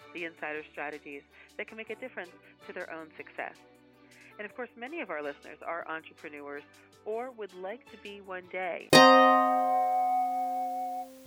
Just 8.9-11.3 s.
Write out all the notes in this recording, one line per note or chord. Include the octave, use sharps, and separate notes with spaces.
C4 C5 D#5 F#5 A#5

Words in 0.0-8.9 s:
the insider strategies that can make a difference to their own success. And of course, many of our listeners are entrepreneurs or would like to be one day.